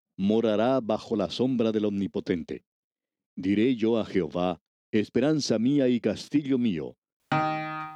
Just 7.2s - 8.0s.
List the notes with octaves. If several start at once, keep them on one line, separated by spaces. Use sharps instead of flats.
D#3